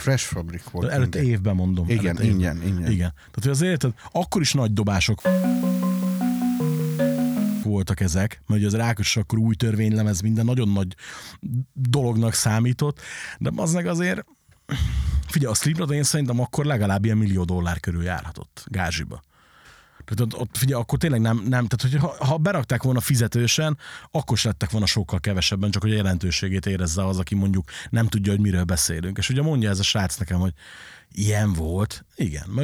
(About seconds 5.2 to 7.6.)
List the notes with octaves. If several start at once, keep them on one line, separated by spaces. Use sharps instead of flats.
F#3 C#5
B3
F#3
F#3
F#3
B3
B3
D#3
D#3
B3 C#5
B3
G#3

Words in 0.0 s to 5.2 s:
Fresh Fabric volt. Előtte ingyen. évben mondom. Igen, Előtte évben. ingyen, ingyen. Igen. Tehát, hogy azért érted, akkor is nagy dobások